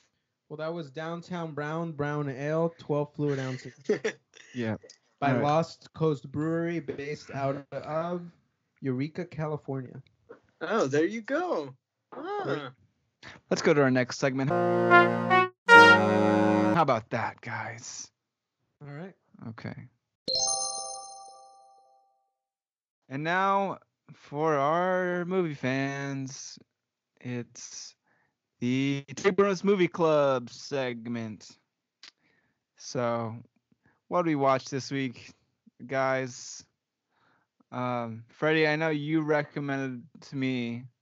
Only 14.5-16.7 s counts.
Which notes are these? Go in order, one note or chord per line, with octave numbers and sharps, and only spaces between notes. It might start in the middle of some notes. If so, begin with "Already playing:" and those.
Already playing: A#2 F3
F4
F#4
G#2 F#3 A#4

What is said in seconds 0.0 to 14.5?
Well, that was Downtown Brown Brown Ale, 12 fluid ounces yeah. by All right. Lost Coast Brewery, based out of Eureka, California. oh, there you go. Ah. Let's go to our next segment.